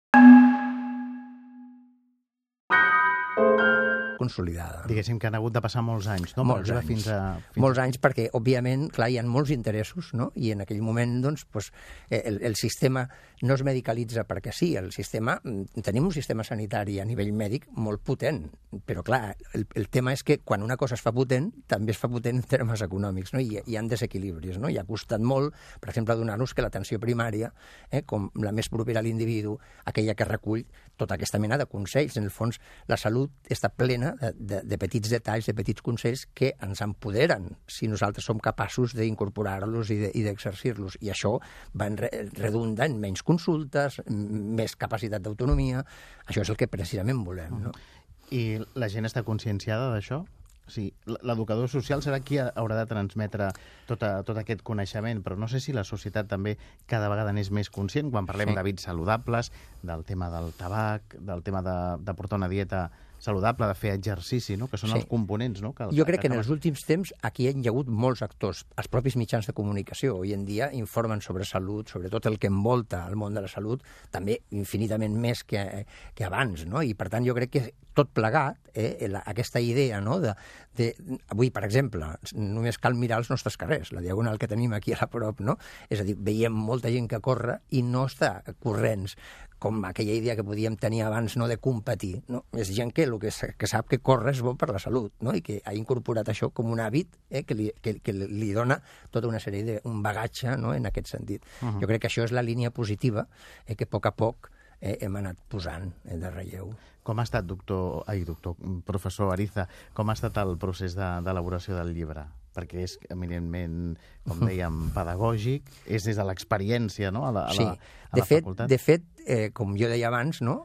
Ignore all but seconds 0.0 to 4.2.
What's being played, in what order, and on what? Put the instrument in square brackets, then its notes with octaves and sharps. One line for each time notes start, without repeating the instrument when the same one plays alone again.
[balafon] B3
[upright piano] B5 D#6 F#6 G6 A#6 C#7
A3 G#4 C5
F6 G6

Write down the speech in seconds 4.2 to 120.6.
consolidada. Diguéssim que han hagut de passar molts anys, no? Molts anys. Fins a, fins molts anys perquè, òbviament, clar, hi ha molts interessos, no? I en aquell moment, doncs, pues, eh, el, el sistema no es medicalitza perquè sí, el sistema, mm, tenim un sistema sanitari a nivell mèdic molt potent, però clar, el, el tema és que quan una cosa es fa potent, també es fa potent en termes econòmics, no? I hi ha desequilibris, no? I ha costat molt, per exemple, donar-nos que l'atenció primària, eh, com la més propera a l'individu, aquella que recull tota aquesta mena de consells. En el fons, la salut està plena de, de, de petits detalls, de petits consells que ens empoderen si nosaltres som capaços d'incorporar-los i d'exercir-los. I això va en re, redunda en menys consultes, més capacitat d'autonomia. Això és el que precisament volem. No? I la gent està conscienciada d'això? Sí, l'educador social serà qui haurà de transmetre tot, a, tot aquest coneixement, però no sé si la societat també cada vegada n'és més conscient quan parlem sí. d'hàbits saludables, del tema del tabac, del tema de, de portar una dieta saludable, de fer exercici, no? que són sí. els components. No? Que, jo crec que, que en els últims temps aquí hi ha hagut molts actors, els propis mitjans de comunicació, avui en dia informen sobre salut, sobre tot el que envolta el món de la salut, també infinitament més que, que abans, no? i per tant jo crec que tot plegat, eh, la, aquesta idea no? de, de... Avui, per exemple, només cal mirar els nostres carrers, la diagonal que tenim aquí a la prop, no? és a dir, veiem molta gent que corre i no està corrents com aquella idea que podíem tenir abans no de competir. No? És gent que, el que, que sap que córrer és bo per la salut no? i que ha incorporat això com un hàbit eh, que, li, que, que li dona tota una sèrie d'un bagatge no? en aquest sentit. Uh -huh. Jo crec que això és la línia positiva eh, que a poc a poc eh, hem anat posant eh, de relleu. Com ha estat, doctor, ai, doctor, professor Ariza, com ha estat el procés d'elaboració de, del llibre? perquè és eminentment, com dèiem, pedagògic, és des de l'experiència, no?, a la, a sí. la, a de la fet, facultat. De fet, eh, com jo deia abans, no?